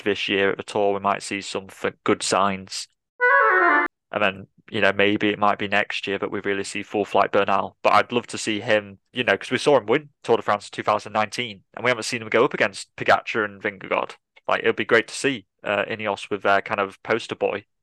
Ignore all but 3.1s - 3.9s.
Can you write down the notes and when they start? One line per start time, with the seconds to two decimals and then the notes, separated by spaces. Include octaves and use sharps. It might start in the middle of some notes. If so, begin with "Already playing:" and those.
3.22 B4
3.30 C#5
3.40 A4
3.50 F#4
3.60 F4
3.69 D4